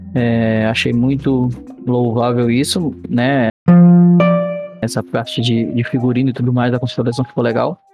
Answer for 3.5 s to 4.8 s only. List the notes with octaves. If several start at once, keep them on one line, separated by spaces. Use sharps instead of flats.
F3
D5